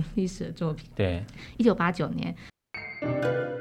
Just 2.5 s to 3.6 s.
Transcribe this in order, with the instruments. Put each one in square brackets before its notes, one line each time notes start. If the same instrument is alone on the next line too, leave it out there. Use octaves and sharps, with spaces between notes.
[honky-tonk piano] C7 C#7
C3 D#3 D4
[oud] F4 B4 [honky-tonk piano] F#6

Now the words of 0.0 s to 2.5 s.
历史的作品，对，一九八九年，